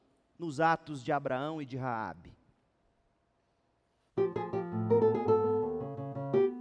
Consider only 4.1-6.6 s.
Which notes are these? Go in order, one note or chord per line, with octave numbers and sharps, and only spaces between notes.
F3 G4
F3 G#4
F3 G4
A2
B3 A#4
A4
B3
G#4
G#2 A4
B3
D#2
C#3
C#3
C#3
B3 G4